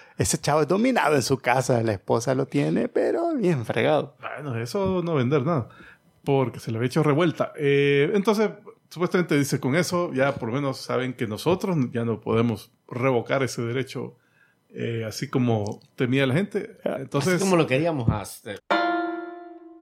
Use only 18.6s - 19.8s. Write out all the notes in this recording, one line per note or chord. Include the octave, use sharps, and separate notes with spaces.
E4 F4 F5